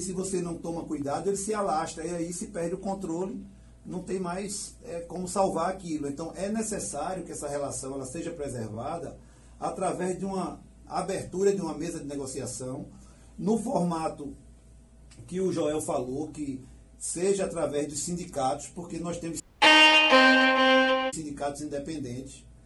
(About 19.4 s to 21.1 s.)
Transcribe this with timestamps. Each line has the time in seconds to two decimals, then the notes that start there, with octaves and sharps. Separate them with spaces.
19.62 D#4
20.10 C4
20.56 C4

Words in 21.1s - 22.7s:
sindicatos independentes,